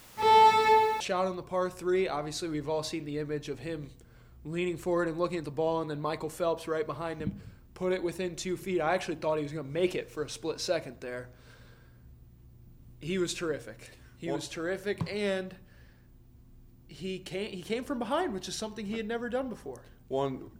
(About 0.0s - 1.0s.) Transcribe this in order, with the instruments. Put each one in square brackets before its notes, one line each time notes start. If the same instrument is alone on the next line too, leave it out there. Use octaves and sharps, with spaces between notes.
[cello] A4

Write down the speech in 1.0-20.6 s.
shot on the par 3. Obviously, we've all seen the image of him leaning forward and looking at the ball and then Michael Phelps right behind him put it within 2 feet. I actually thought he was going to make it for a split second there. He was terrific. He Well- was terrific and he came he came from behind, which is something he had never done before. One,